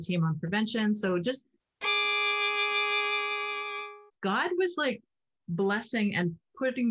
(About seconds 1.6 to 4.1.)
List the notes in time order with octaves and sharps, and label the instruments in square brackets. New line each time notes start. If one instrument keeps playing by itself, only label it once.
[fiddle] G#4 D6